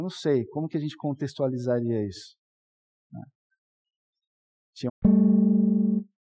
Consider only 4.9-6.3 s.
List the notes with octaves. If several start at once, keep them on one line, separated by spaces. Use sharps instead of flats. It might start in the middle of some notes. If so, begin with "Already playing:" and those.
G3 A3